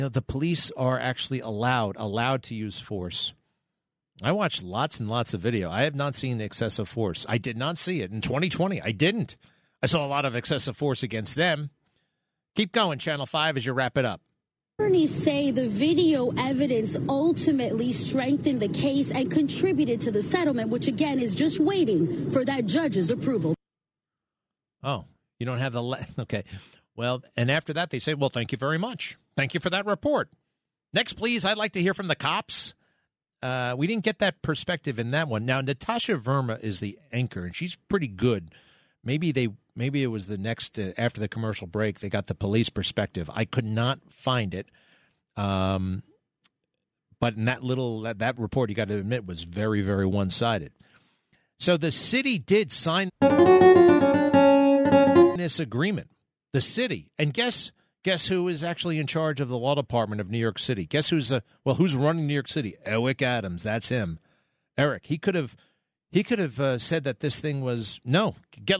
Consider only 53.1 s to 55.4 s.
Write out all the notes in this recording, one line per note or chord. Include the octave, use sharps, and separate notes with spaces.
C#4
D4
F4
F#4
F#4
F4
D4
C#4
D4
C#4
D4
C#4
C#4
F4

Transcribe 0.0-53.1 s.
know, the police are actually allowed allowed to use force. I watched lots and lots of video. I have not seen excessive force. I did not see it in 2020. I didn't. I saw a lot of excessive force against them. Keep going, Channel 5, as you wrap it up. Attorneys say the video evidence ultimately strengthened the case and contributed to the settlement, which again is just waiting for that judge's approval. Oh, you don't have the. Le- okay. Well, and after that, they say, well, thank you very much. Thank you for that report. Next, please, I'd like to hear from the cops. Uh, we didn't get that perspective in that one. Now Natasha Verma is the anchor, and she's pretty good. Maybe they maybe it was the next uh, after the commercial break they got the police perspective. I could not find it. Um, but in that little that, that report, you got to admit, was very very one sided. So the city did sign